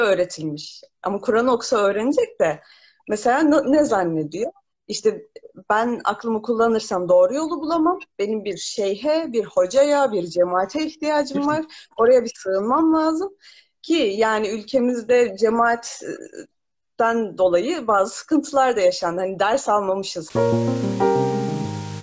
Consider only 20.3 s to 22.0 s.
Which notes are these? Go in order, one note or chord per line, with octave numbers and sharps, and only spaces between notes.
A#2 A#4 C#5
A#2
C4
G3
C#4 G4 A#4
C3
G#3
D#3
G#2